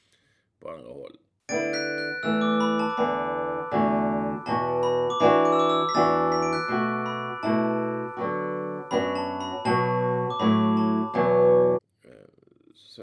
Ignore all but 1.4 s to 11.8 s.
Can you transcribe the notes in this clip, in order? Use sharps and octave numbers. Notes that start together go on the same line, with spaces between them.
D3 B3 E4 A6 D7
F#6 B6
F#6
E2 E3 A3 E6
D6
B5
A5
D6
E2 D3 B3 B5
E2 D3 A3 F#4
E2 B2 B3 F#4 A5
B5
D6
E3 D4 F#4 B5
D6
E6
D6
E6
B6
E2 E3 D4 F#4 E6 A6
B6
D7
F#6 B6
B2 A3 F#4
B5
B2 A3 E4 A5
D3 F#3 B3 F#4
F#2 F#3 B3 D4 F#4 B5
A5
B5
B2 F#3 B3 F#4 A5
D6
A2 F#3 A3 E4 B5
A5
E2 B2 F#3 B3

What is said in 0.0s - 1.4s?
På andra håll.